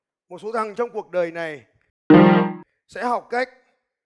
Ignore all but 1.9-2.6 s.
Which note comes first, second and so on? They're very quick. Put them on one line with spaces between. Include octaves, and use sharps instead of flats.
D#3 F3 G3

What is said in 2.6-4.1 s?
sẽ học cách